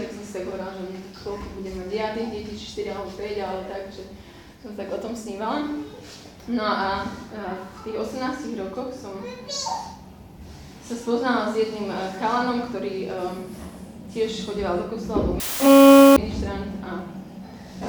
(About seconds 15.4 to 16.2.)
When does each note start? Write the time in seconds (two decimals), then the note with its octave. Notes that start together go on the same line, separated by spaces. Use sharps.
15.62 C#4